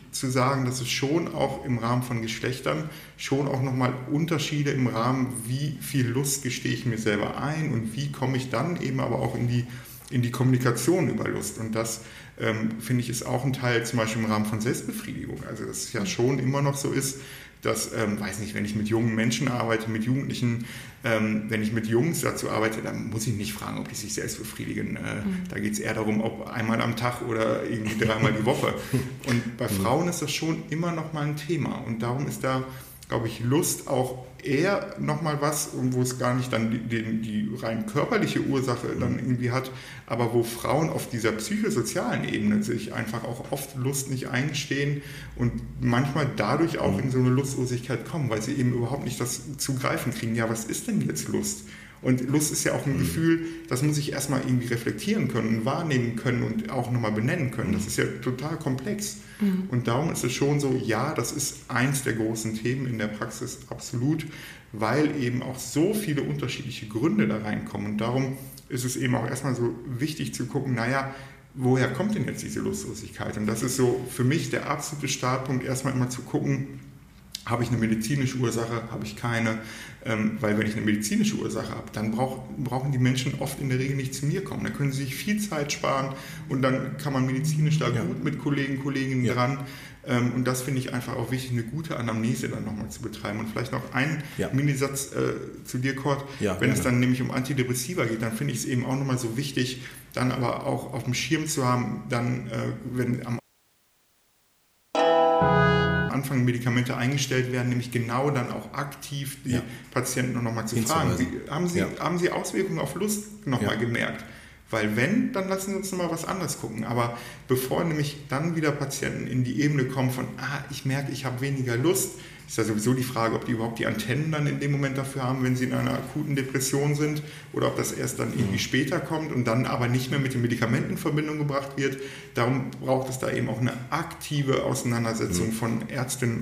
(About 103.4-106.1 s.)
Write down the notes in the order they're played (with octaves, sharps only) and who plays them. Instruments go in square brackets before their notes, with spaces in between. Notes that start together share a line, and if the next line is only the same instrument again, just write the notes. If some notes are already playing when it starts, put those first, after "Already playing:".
[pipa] E3 B3 E4 [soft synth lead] G5
[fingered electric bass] E2 C#3 F3 [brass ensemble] G#4 [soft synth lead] F#6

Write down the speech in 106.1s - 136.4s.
Anfang Medikamente eingestellt werden, nämlich genau dann auch aktiv die ja. Patienten nochmal zu fragen. Wie, haben, Sie, haben Sie Auswirkungen auf Lust nochmal gemerkt? Weil wenn, dann lassen Sie uns nochmal was anderes gucken. Aber bevor nämlich dann wieder Patienten in die Ebene kommen von, ah, ich merke, ich habe weniger Lust, ist ja sowieso die Frage, ob die überhaupt die Antennen dann in dem Moment dafür haben, wenn sie in einer akuten Depression sind oder ob das erst dann irgendwie mhm. später kommt und dann aber nicht mehr mit den Medikamenten in Verbindung gebracht wird. Darum braucht es da eben auch eine aktive Auseinandersetzung mhm. von Ärztinnen